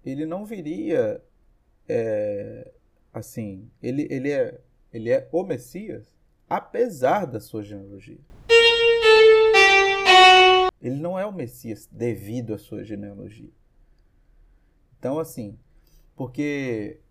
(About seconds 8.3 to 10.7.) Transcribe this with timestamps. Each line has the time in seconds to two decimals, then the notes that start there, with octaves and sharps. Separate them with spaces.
8.50 A#4
9.02 A4
9.54 G4
10.06 F#4